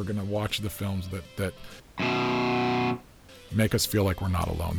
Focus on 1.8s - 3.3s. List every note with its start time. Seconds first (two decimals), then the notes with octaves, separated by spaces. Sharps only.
1.99 F#2 B2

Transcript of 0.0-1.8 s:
We're going to watch the films that that